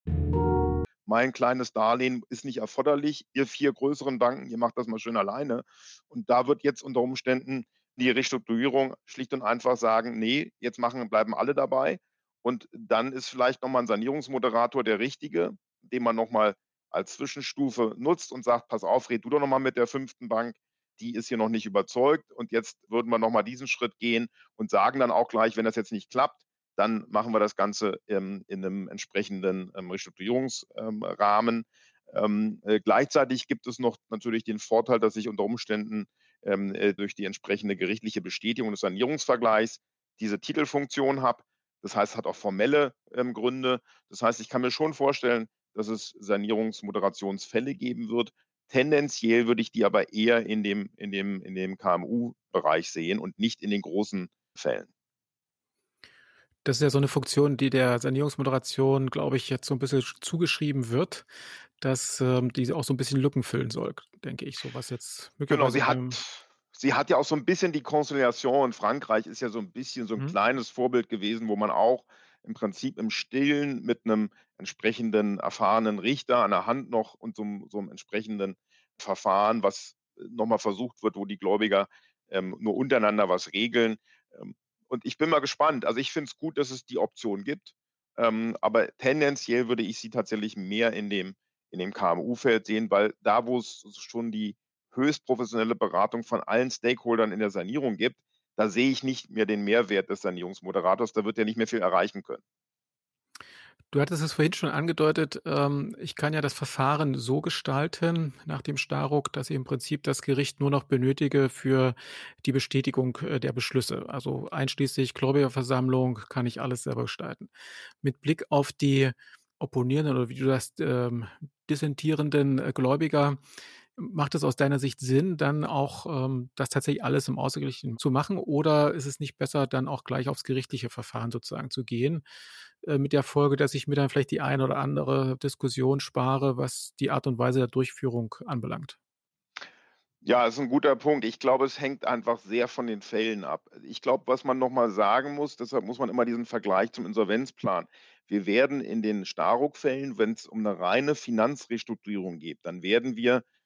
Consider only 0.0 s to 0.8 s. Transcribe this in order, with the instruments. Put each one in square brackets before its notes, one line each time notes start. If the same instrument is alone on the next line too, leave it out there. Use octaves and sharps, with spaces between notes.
[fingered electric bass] E2 [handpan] B2 D3 A3
[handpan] F#4 A#4
[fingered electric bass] D#1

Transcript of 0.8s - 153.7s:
mein kleines Darlehen ist nicht erforderlich. Ihr vier größeren Banken, ihr macht das mal schön alleine. Und da wird jetzt unter Umständen die Restrukturierung schlicht und einfach sagen, nee, jetzt machen, bleiben alle dabei. Und dann ist vielleicht nochmal ein Sanierungsmoderator der richtige, den man nochmal als Zwischenstufe nutzt und sagt, pass auf, red du doch nochmal mit der fünften Bank, die ist hier noch nicht überzeugt. Und jetzt würden wir nochmal diesen Schritt gehen und sagen dann auch gleich, wenn das jetzt nicht klappt, dann machen wir das Ganze ähm, in einem entsprechenden ähm, Restrukturierungsrahmen. Ähm, äh, gleichzeitig gibt es noch natürlich den Vorteil, dass ich unter Umständen ähm, äh, durch die entsprechende gerichtliche Bestätigung des Sanierungsvergleichs diese Titelfunktion habe. Das heißt, hat auch formelle ähm, Gründe. Das heißt, ich kann mir schon vorstellen, dass es Sanierungsmoderationsfälle geben wird. Tendenziell würde ich die aber eher in dem, in dem, in dem KMU-Bereich sehen und nicht in den großen Fällen. Das ist ja so eine Funktion, die der Sanierungsmoderation, glaube ich, jetzt so ein bisschen zugeschrieben wird, dass ähm, die auch so ein bisschen Lücken füllen soll, denke ich, so was jetzt Genau, sie hat, sie hat ja auch so ein bisschen die Konstellation in Frankreich ist ja so ein bisschen so ein mhm. kleines Vorbild gewesen, wo man auch im Prinzip im Stillen mit einem entsprechenden erfahrenen Richter an der Hand noch und so, so einem entsprechenden Verfahren, was nochmal versucht wird, wo die Gläubiger ähm, nur untereinander was regeln, ähm, und ich bin mal gespannt. Also ich finde es gut, dass es die Option gibt. Ähm, aber tendenziell würde ich sie tatsächlich mehr in dem, in dem KMU-Feld sehen, weil da, wo es schon die höchst professionelle Beratung von allen Stakeholdern in der Sanierung gibt, da sehe ich nicht mehr den Mehrwert des Sanierungsmoderators. Da wird er nicht mehr viel erreichen können. Du hattest es vorhin schon angedeutet, ähm, ich kann ja das Verfahren so gestalten nach dem Starruck, dass ich im Prinzip das Gericht nur noch benötige für die Bestätigung äh, der Beschlüsse. Also einschließlich Gläubigerversammlung kann ich alles selber gestalten. Mit Blick auf die opponierenden oder wie du das ähm, dissentierenden äh, Gläubiger Macht es aus deiner Sicht Sinn, dann auch ähm, das tatsächlich alles im Außergerichtlichen zu machen? Oder ist es nicht besser, dann auch gleich aufs gerichtliche Verfahren sozusagen zu gehen? Äh, mit der Folge, dass ich mir dann vielleicht die eine oder andere Diskussion spare, was die Art und Weise der Durchführung anbelangt? Ja, ist ein guter Punkt. Ich glaube, es hängt einfach sehr von den Fällen ab. Ich glaube, was man nochmal sagen muss, deshalb muss man immer diesen Vergleich zum Insolvenzplan. Wir werden in den Staruk-Fällen, wenn es um eine reine Finanzrestrukturierung geht, dann werden wir